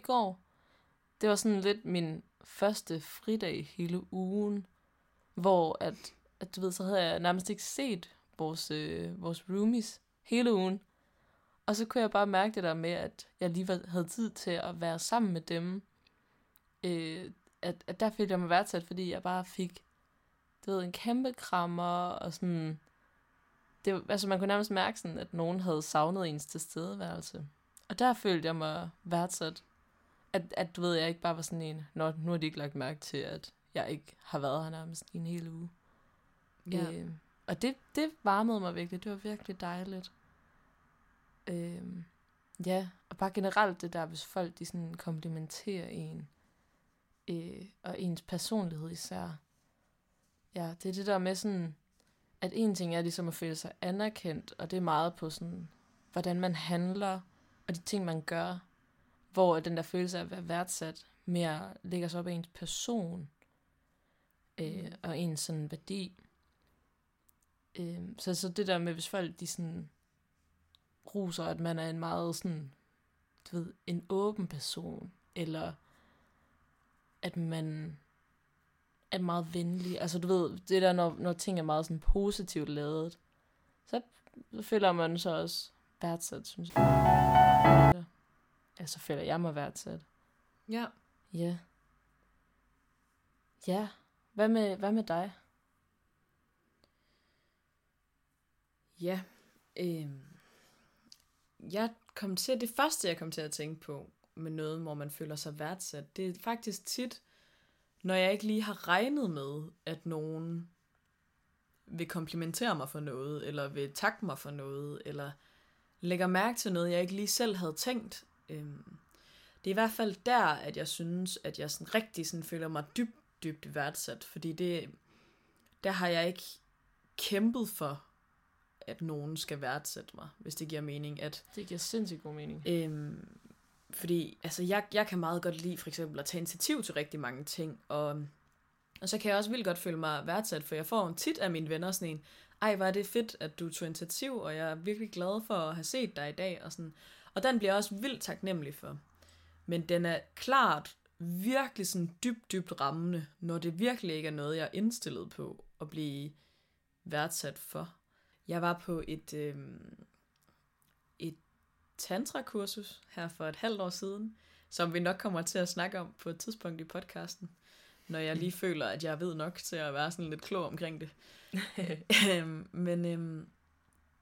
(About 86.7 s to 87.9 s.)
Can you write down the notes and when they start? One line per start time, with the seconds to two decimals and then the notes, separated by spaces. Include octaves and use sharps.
86.76 C#2 B2 G#3 E5 G#5
87.05 F#5 A5
87.35 F#5 A5
87.64 C#2 C#3 E3 A3 E5 G#5